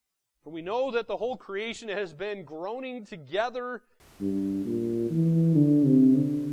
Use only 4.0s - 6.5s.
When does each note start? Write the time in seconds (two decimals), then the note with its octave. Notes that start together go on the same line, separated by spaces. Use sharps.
4.21 G2
4.65 A#2
5.10 E3
5.55 D3
5.85 C3
6.15 D3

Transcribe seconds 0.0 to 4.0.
For we know that the whole creation has been groaning together